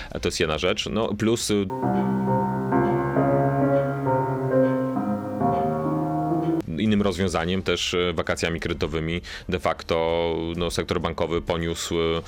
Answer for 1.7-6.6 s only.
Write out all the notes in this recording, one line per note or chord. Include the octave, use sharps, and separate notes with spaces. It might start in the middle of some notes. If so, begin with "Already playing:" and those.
Already playing: C3
C2
C3
C#2
C#3
C#4
C3
C4
G#2
D#2
D#3
E3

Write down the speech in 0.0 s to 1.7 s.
To jest jedna rzecz. No, plus e,